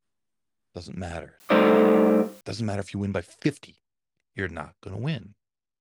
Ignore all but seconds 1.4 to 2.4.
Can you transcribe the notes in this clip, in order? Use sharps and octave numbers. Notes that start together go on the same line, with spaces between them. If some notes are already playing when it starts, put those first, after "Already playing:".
G3 A3 D#4 A4 C5 D5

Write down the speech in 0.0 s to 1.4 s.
Doesn't matter.